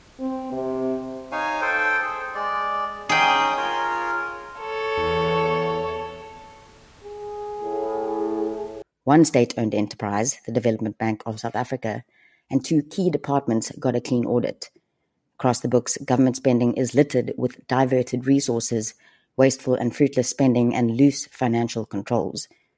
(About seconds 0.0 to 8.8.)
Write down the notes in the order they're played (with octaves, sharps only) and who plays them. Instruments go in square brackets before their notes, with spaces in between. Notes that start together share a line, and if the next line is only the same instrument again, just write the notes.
[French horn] C4
C3
[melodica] D#4 C#5 F5 G#5
A4 C5 G5
G#4
G#3 D5
[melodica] C#4 D#4 D#6 [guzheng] G#4 G5
[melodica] F4 A#4 C#5
[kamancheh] A4 C#5
[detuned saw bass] E2
[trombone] G#4
[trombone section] A2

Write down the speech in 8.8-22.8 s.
one state-owned enterprise, the Development Bank of South Africa, and two key departments got a clean audit. Across the books, government spending is littered with diverted resources, wasteful and fruitless spending, and loose financial controls,